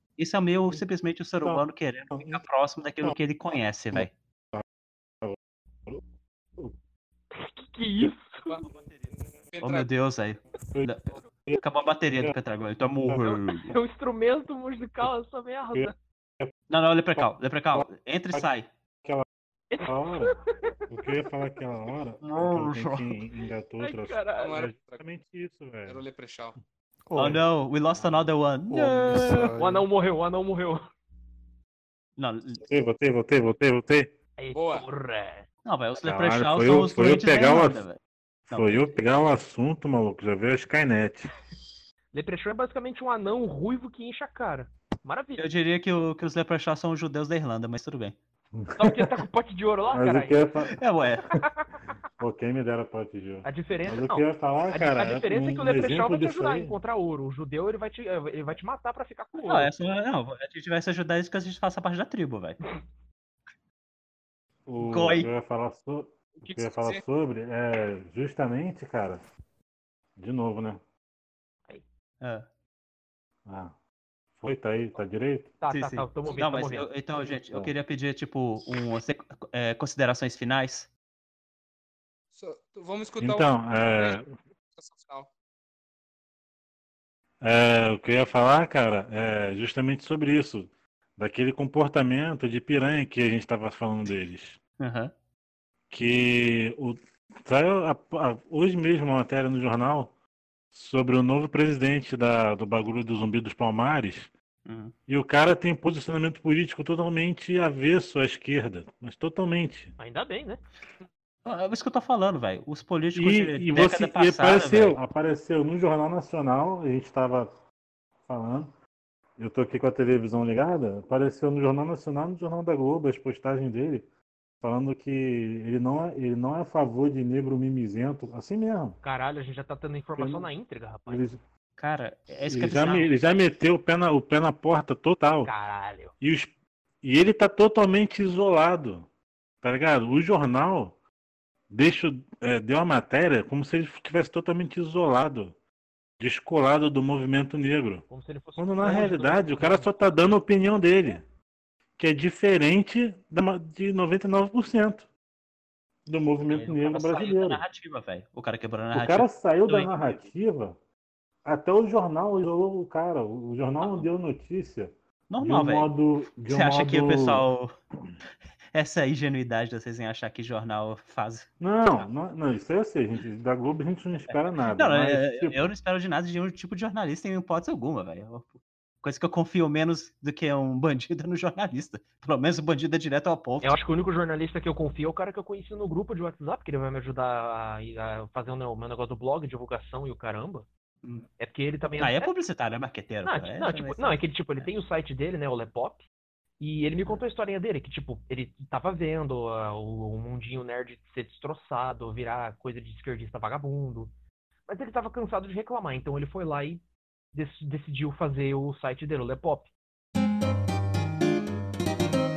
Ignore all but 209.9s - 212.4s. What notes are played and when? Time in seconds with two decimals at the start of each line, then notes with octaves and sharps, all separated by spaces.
210.15 G#3 C4
210.41 G2 C4 D#4
210.68 G2 D#4 G4
210.94 D#3 F4 G#4
211.21 G#3 D4 F4
211.47 G2
211.74 G2
211.80 F4
211.86 D#4 G4
212.00 D#3 D4 F4
212.13 C4 D#4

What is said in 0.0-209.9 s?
isso é meio simplesmente o ser humano querendo ficar próximo daquilo que ele conhece, velho. Que que isso? Oh meu Deus, velho. Acabou a bateria do ele tá morrendo. É um instrumento musical essa merda. Não, não, Leprecal, Leprecal, entra e sai. Aquela hora, o que eu ia falar aquela hora, Não, que engatou Ai, outro. Não era é justamente isso, Era o velho. Leprechal. Oh não, we lost another one. Missário. O anão morreu, o anão morreu. Não, Voltei, voltei, voltei, voltei, voltei. Boa. porra. não, velho, os Leprechaun foi são eu- os foi eu doentes pegar ass- velho. Não, Foi eu pegar o assunto, maluco, já veio a Skynet. Leprechaun é basicamente um anão ruivo que enche a cara. Maravilha. Eu diria que, o- que os Leprechaun são os judeus da Irlanda, mas tudo bem. Só porque tá com pote de ouro lá, Mas o que caralho. eu. É, ué. Pô, quem me dera pote de ouro. A diferença, Mas o não. que eu falar, A, cara. a diferença é que o Leprechaun vai te ajudar a encontrar ouro. O judeu ele vai te, ele vai te matar pra ficar com ouro. Não, essa, não, a gente vai se ajudar isso que a gente faça parte da tribo, velho. O Goi. eu ia falar, so... o que que eu ia falar você- sobre é justamente, cara. De novo, né? É. Ah. Foi, tá aí, tá direito? Tá, Sim, tá, sim. tá, tamo vendo, Não, mas eu- então, gente, eu Tá. queria pedir, tipo, um, é, considerações finais. Só- vamos escutar Então, o. é, Social. é, o que eu ia falar, cara, é justamente sobre isso. Daquele comportamento de piranha que a gente estava falando deles. Aham. Que o, saiu a- a- hoje mesmo uma matéria no jornal sobre o novo presidente da, do bagulho do Zumbi dos Palmares. Uhum. E o cara tem posicionamento político totalmente avesso à esquerda, mas totalmente. Ainda bem, né? Ah, É isso que eu tô falando, velho. Os políticos E, de e você e passada, apareceu, velho. apareceu no Jornal Nacional, a gente estava falando. Eu tô aqui com a televisão ligada, apareceu no Jornal Nacional, no Jornal da Globo, as postagens dele, falando que ele não é, ele não é a favor de negro mimizento, assim mesmo. Caralho, a gente já tá tendo informação Eu- na íntegra, rapaz. Ele, Cara, é isso que é ele, já, ele já meteu o pé na, o pé na porta total. Caralho. E, os, e ele tá totalmente isolado. Tá ligado? O jornal deixa, é, deu a matéria como se ele estivesse totalmente isolado, descolado do movimento negro. Como se ele fosse Quando na realidade o cara só tá dando a opinião dele, que é diferente da de 99% do movimento Ele- o negro cara saiu da brasileiro. narrativa, velho. O cara quebrou a O narrativa. cara saiu da narrativa, até o jornal isolou o cara. O jornal não deu notícia Normal, velho. modo. De um Você acha que o modo- pessoal. Essa ingenuidade de vocês em achar que jornal faz. Não, não, não, isso eu sei, gente. Da Globo a gente não espera nada. Não, mas, é- tipo, eu não espero de nada de um tipo de jornalista em hipótese alguma, velho. Coisa que eu confio menos do que um bandido no jornalista. Pelo menos o bandido é direto ao ponto. Eu acho que o único jornalista que eu confio é o cara que eu conheci no grupo de WhatsApp, que ele vai me ajudar a, a fazer o meu, negócio do blog, divulgação e o caramba. Hum. É porque ele também. Ah, é publicitário, é marqueteiro. Não, é- é- não, tipo, não, é que tipo, ele tem o site dele, né, o Lepop, e ele me contou a historinha dele, que tipo, ele tava vendo ah, o, o mundinho nerd ser destroçado, virar coisa de esquerdista vagabundo. Mas ele tava cansado de reclamar, então ele foi lá e decidiu fazer o site dele, o Lepop.